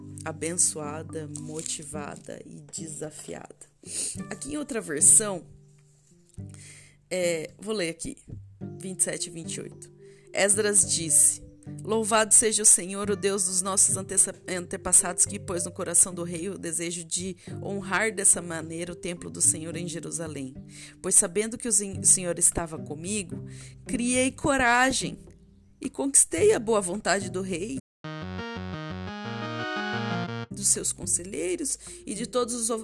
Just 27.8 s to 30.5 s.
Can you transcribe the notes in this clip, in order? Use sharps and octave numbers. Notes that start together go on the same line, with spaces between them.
D#3
F#2
A#3
F#2
D#3
F#2
G#3
A#2
D#4
F#4
G#3
A#2
F3
A#2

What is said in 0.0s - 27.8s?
abençoada, motivada e desafiada. Aqui em outra versão, é, vou ler aqui, 27 e 28. Esdras disse: Louvado seja o Senhor, o Deus dos nossos antepassados, que pôs no coração do rei o desejo de honrar dessa maneira o templo do Senhor em Jerusalém. Pois sabendo que o Senhor estava comigo, criei coragem e conquistei a boa vontade do rei,